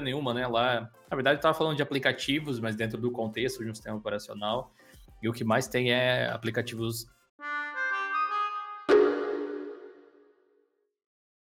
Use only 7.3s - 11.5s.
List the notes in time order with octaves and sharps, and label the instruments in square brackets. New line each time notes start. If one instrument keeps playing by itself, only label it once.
[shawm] D4
C5
G4
D#6
G#4
[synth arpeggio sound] D4 F4 F#4 G#4 A#4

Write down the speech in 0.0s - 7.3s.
nenhuma, né? Lá, na verdade, estava falando de aplicativos, mas dentro do contexto de um sistema operacional. E o que mais tem é aplicativos